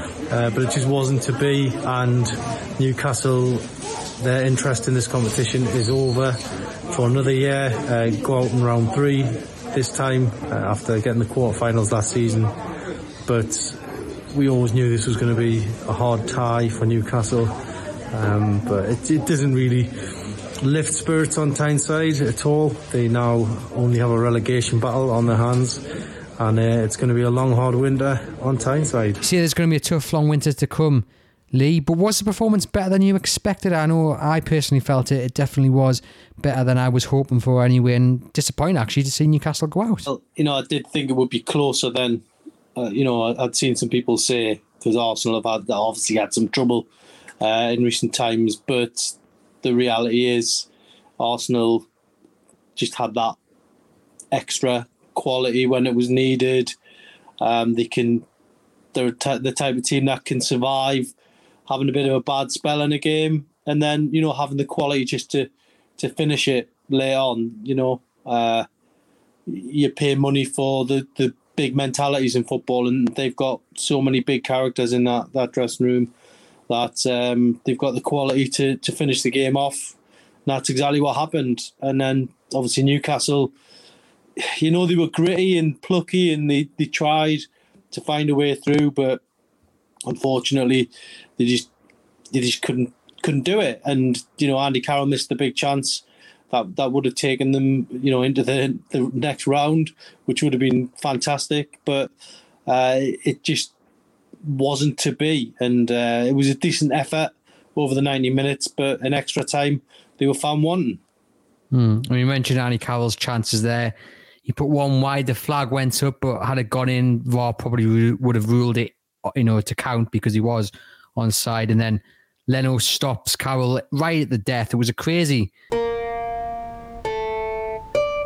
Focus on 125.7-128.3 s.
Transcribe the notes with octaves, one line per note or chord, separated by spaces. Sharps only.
A#3
A3
D5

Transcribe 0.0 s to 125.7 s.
uh, but it just wasn't to be. And Newcastle, their interest in this competition is over for another year. Uh, go out in round three this time uh, after getting the quarterfinals last season. But we always knew this was going to be a hard tie for Newcastle. Um, but it, it, doesn't really lift spirits on Tyneside at all. They now only have a relegation battle on their hands. And uh, it's going to be a long, hard winter on Tyneside. See, there's going to be a tough, long winter to come Lee. But was the performance better than you expected? I know I personally felt it. It definitely was better than I was hoping for anyway, and disappointing actually to see Newcastle go out. Well, you know, I did think it would be closer than, uh, you know, I'd seen some people say because Arsenal have had obviously had some trouble uh, in recent times, but the reality is Arsenal just had that extra quality when it was needed. Um, they can, they're the type of team that can survive having a bit of a bad spell in a game, and then you know having the quality just to to finish it late on. You know, uh, you pay money for the, the big mentalities in football, and they've got so many big characters in that, that dressing room that um, they've got the quality to, to finish the game off. And that's exactly what happened. And then obviously Newcastle, you know, they were gritty and plucky and they, they tried to find a way through, but unfortunately they just they just couldn't couldn't do it. And you know, Andy Carroll missed the big chance that that would have taken them, you know, into the the next round, which would have been fantastic. But uh, it just wasn't to be, and uh, it was a decent effort over the ninety minutes, but in extra time they were found wanting. Mm. Mean, you mentioned Andy Carroll's chances there. He put one wide, the flag went up, but had it gone in, VAR probably would have ruled it, you know, to count because he was on side. And then Leno stops Carroll right at the death. It was a crazy